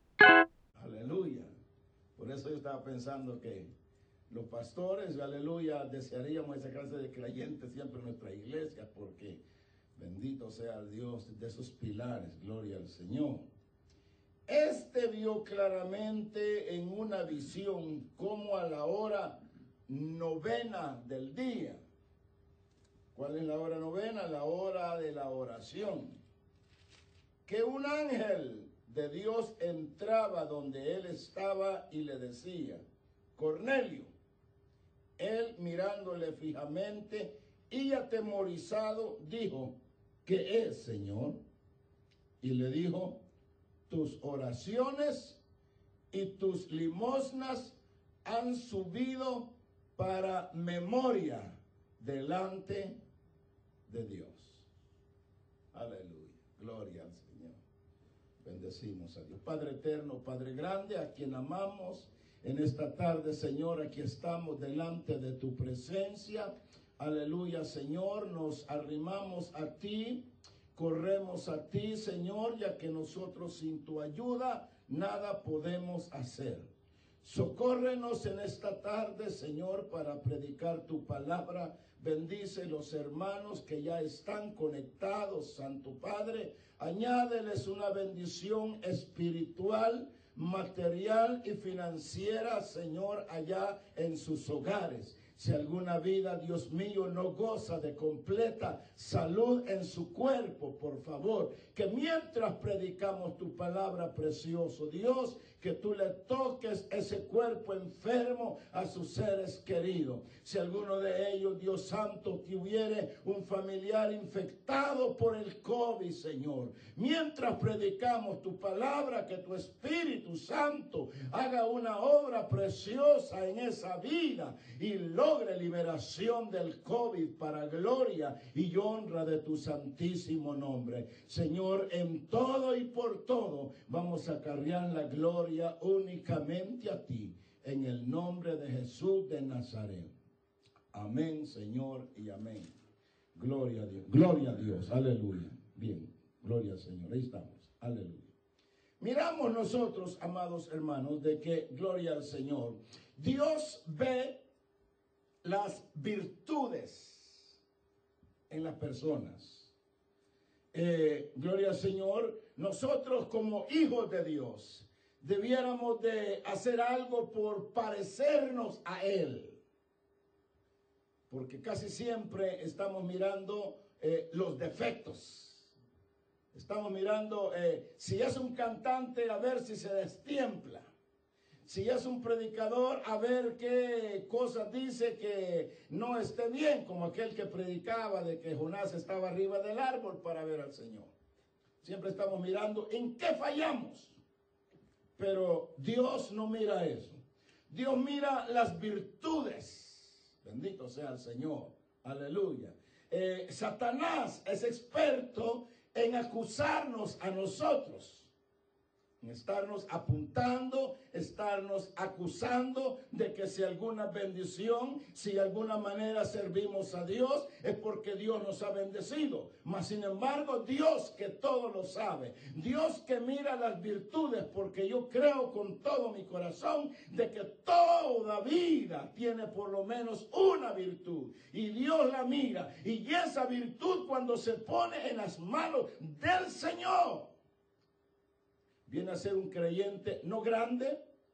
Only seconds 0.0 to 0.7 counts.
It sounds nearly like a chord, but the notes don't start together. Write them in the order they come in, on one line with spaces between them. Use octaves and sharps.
G#4 F#5 C5 E4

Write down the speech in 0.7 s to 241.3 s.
Aleluya. Por eso yo estaba pensando que los pastores, aleluya, desearíamos esa clase de creyentes siempre en nuestra iglesia, porque Bendito sea el Dios de esos pilares, gloria al Señor. Este vio claramente en una visión como a la hora novena del día. ¿Cuál es la hora novena? La hora de la oración. Que un ángel de Dios entraba donde él estaba y le decía, Cornelio, él mirándole fijamente y atemorizado dijo, ¿qué es, Señor? Y le dijo, tus oraciones y tus limosnas han subido para memoria delante de Dios. Aleluya. Gloria al Señor. Bendecimos a Dios. Padre eterno, Padre grande, a quien amamos en esta tarde, Señor, aquí estamos delante de tu presencia Aleluya, Señor, nos arrimamos a ti, corremos a ti, Señor, ya que nosotros sin tu ayuda nada podemos hacer. Socórrenos en esta tarde, Señor, para predicar tu palabra. Bendice los hermanos que ya están conectados, Santo Padre. Añádeles una bendición espiritual, material y financiera, Señor, allá en sus hogares. Si alguna vida, Dios mío, no goza de completa salud en su cuerpo, por favor, que mientras predicamos tu palabra precioso, Dios, que tú le toques ese cuerpo enfermo a sus seres queridos. Si alguno de ellos, Dios Santo, tuviere un familiar infectado por el COVID, Señor, mientras predicamos tu palabra, que tu Espíritu Santo haga una obra preciosa en esa vida y logre liberación del COVID para gloria y honra de tu santísimo nombre. Señor, en todo y por todo vamos a cargar la gloria únicamente a ti, en el nombre de Jesús de Nazaret. Amén, Señor, y amén. Gloria a Dios. Gloria a Dios. Aleluya. Bien, gloria al Señor. Ahí estamos. Aleluya. Miramos nosotros, amados hermanos, de que, gloria al Señor, Dios ve las virtudes en las personas. Eh, gloria al Señor, nosotros como hijos de Dios debiéramos de hacer algo por parecernos a Él. Porque casi siempre estamos mirando eh, los defectos. Estamos mirando eh, si es un cantante a ver si se destiempla si es un predicador, a ver qué cosas dice que no esté bien, como aquel que predicaba de que Jonás estaba arriba del árbol para ver al Señor. Siempre estamos mirando en qué fallamos. Pero Dios no mira eso. Dios mira las virtudes. Bendito sea el Señor. Aleluya. Eh, Satanás es experto en acusarnos a nosotros estarnos apuntando, estarnos acusando de que si alguna bendición, si de alguna manera servimos a Dios, es porque Dios nos ha bendecido. Mas sin embargo, Dios que todo lo sabe, Dios que mira las virtudes, porque yo creo con todo mi corazón de que toda vida tiene por lo menos una virtud. Y Dios la mira. Y esa virtud cuando se pone en las manos del Señor, viene a ser un creyente no grande,